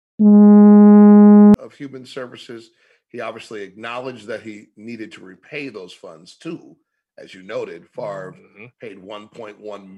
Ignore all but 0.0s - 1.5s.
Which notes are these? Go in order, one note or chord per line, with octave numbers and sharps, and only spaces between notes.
G#3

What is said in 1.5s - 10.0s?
of Human Services. He obviously acknowledged that he needed to repay those funds too. As you noted, Favre Mhm. paid 1.1